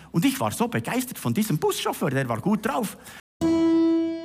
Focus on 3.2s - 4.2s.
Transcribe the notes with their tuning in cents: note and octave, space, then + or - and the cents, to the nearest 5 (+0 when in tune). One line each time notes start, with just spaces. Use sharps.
E4 -5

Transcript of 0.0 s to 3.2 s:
Und ich war so begeistert von diesem Buschauffeur, der war gut drauf.